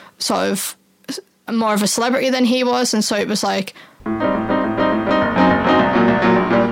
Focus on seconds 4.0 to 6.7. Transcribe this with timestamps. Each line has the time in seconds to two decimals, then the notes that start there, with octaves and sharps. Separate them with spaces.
4.06 A2
4.20 G3 C4 D#4
4.35 A2
4.49 G3 C4 D#4
4.64 A2
4.78 G3 C4 D#4
4.92 A2
5.07 G3 C4 D#4
5.21 F#1
5.36 F#2 F#3 C4 D#4
5.50 F#1
5.64 F#2 F#3 C4 D#4
5.79 C2
5.93 A#2 F#3
6.08 C2
6.22 A#2 F#3
6.36 A#1
6.50 A#2 G3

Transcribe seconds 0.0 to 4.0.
sort of more of a celebrity than he was, and so it was like